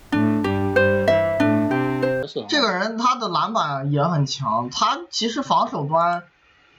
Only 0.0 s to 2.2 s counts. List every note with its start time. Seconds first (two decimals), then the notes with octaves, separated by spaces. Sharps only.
0.12 A2 A3 D4
0.44 G2 G3 G4
0.75 G2 G3 C5
1.08 E3 E5
1.39 A2 A3 D4
1.70 C3 C4 G4
2.02 C5